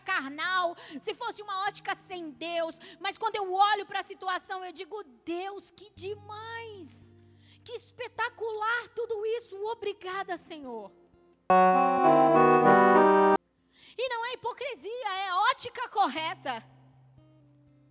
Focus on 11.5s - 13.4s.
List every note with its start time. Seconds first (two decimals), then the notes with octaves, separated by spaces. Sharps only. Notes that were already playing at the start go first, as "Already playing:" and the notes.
Already playing: F#3 F#4
11.74 C4
12.04 D#3 E4
12.34 B3 F#4
12.65 G3 F#4
12.95 D#4 G4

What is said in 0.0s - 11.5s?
carnal, se fosse uma ótica sem Deus. Mas quando eu olho para a situação, eu digo: Deus, que demais! Que espetacular tudo isso. Obrigada, Senhor.